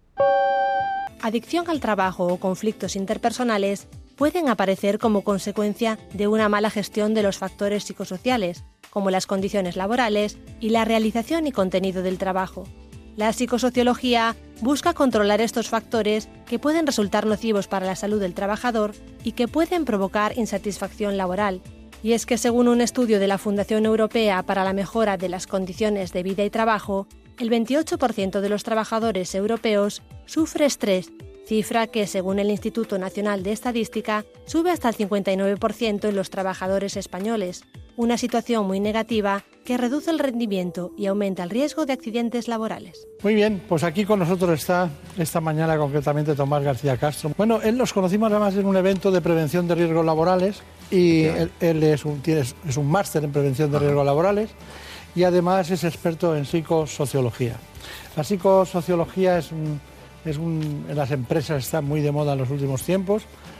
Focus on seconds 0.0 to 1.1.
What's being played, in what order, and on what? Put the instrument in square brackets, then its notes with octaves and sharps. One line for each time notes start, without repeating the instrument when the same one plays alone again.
[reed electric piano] C#5 [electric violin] G5